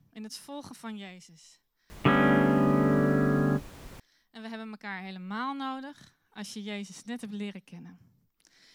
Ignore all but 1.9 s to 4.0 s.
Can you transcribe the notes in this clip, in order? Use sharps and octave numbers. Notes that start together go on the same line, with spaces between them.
D3 G3 A3 B3 C#4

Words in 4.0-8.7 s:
En we hebben elkaar helemaal nodig als je Jezus net hebt leren kennen.